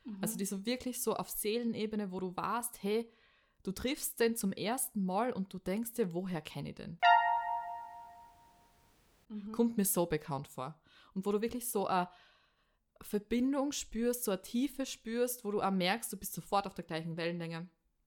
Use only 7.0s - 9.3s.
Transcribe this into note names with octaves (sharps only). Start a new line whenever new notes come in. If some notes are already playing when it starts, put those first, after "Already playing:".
F5 A5 A#5